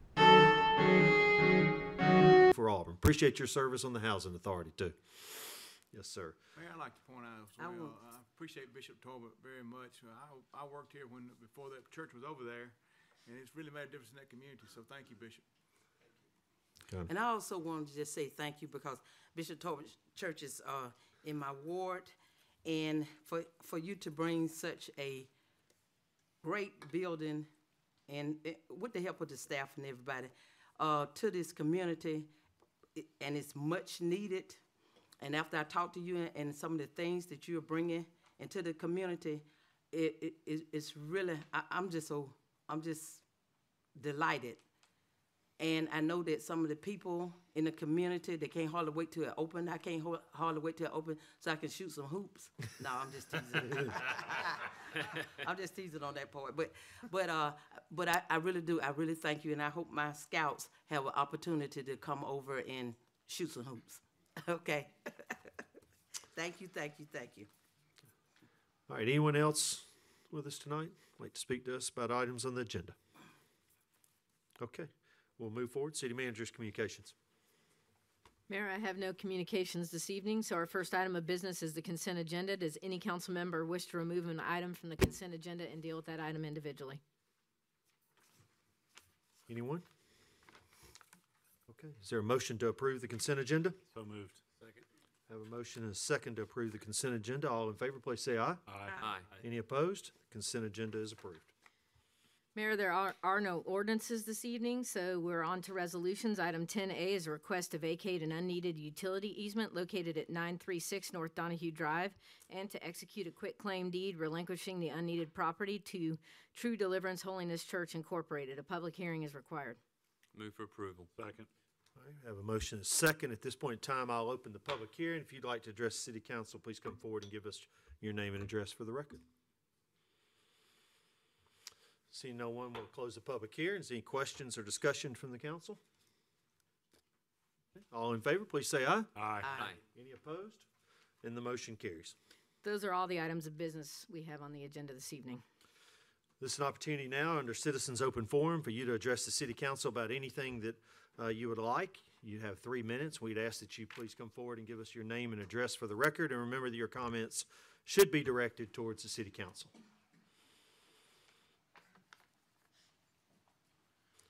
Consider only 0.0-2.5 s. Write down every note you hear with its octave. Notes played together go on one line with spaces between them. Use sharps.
D#3 F#3 C#4 A4
D#3 F#3 C#4 G#4
D#3 F#3 C#4
D#3 F#3 C#4 F#4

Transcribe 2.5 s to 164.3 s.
for Auburn. Appreciate your service on the Housing Authority, too. Yes, sir. Mayor, I'd like to point out as I well, will- I appreciate Bishop Talbot very much. I, I worked here when, before the church was over there, and it's really made a difference in that community, so thank you, Bishop. And I also wanted to just say thank you because Bishop Tobin Church is uh, in my ward, and for for you to bring such a great building, and eh, with the help of the staff and everybody, uh, to this community, it- and it's much needed. And after I talked to you and, and some of the things that you're bringing into the community, it, it, it- it's really, I, I'm just so, I'm just delighted. And I know that some of the people in the community, they can't hardly wait till it open. I can't ho- hardly wait till it open so I can shoot some hoops. No, I'm just teasing. I'm just teasing on that part. But, but, uh, but I, I really do. I really thank you, and I hope my scouts have an opportunity to come over and shoot some hoops. Okay. thank you, thank you, thank you. All right, anyone else with us tonight? Like to speak to us about items on the agenda? Okay, we'll move forward. City Manager's Communications. Mayor, I have no communications this evening, so our first item of business is the consent agenda. Does any council member wish to remove an item from the consent agenda and deal with that item individually? Anyone? Okay, is there a motion to approve the consent agenda? So moved. Second. Have a motion and a second to approve the consent agenda. All in favor, please say aye. Aye. Aye. Any opposed? Consent agenda is approved. Mayor, there are, are no ordinances this evening, so we're on to resolutions. Item ten A is a request to vacate an unneeded utility easement located at nine three six North Donahue Drive and to execute a quitclaim deed relinquishing the unneeded property to True Deliverance Holiness Church Incorporated. A public hearing is required. Move for approval. Second. All right, have a motion and a second. At this point in time, I'll open the public hearing. If you'd like to address city council, please come forward and give us your name and address for the record. Seeing no one, we'll close the public hearing. Is there any questions or discussion from the council? All in favor, please say aye. Aye. Aye. Any opposed? And the motion carries. Those are all the items of business we have on the agenda this evening. This is an opportunity now under Citizens Open Forum for you to address the city council about anything that uh, you would like. You have three minutes. We'd ask that you please come forward and give us your name and address for the record, and remember that your comments should be directed towards the city council.